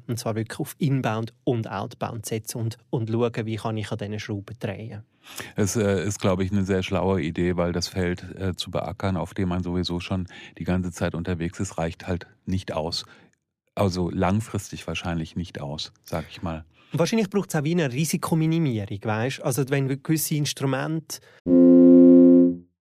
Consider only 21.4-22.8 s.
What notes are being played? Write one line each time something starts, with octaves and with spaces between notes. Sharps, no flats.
F2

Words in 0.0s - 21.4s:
Und zwar wirklich auf Inbound und Outbound setzen und, und schauen, wie kann ich an diesen Schrauben drehen. Es äh, ist, glaube ich, eine sehr schlaue Idee, weil das Feld äh, zu beackern, auf dem man sowieso schon die ganze Zeit unterwegs ist, reicht halt nicht aus. Also langfristig wahrscheinlich nicht aus, sag ich mal. Wahrscheinlich braucht es auch wie eine Risikominimierung, weißt? Also wenn gewisse Instrumente